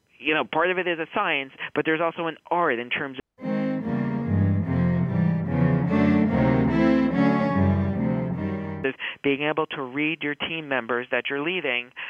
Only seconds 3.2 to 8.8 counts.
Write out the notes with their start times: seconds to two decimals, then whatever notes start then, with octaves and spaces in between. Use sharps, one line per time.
3.41 D#3 G#3 C4
3.82 E2 C#3 E3 G3 A#3
4.23 G2 E3 G#3
4.64 F2 C3 F3 A#3
5.05 G#2 E3 G3
5.46 E2 C#3 F3
5.87 F#2 D3 F#3 A3 D4
6.29 D2 C3 D#3 F#3 A#3
6.69 E3 A3 C4 E4
7.10 D3 F#3 A3 C#4
7.51 F#2 C#3 E3 G3
7.93 D2 C3 F3
8.34 F#2 D#3 G3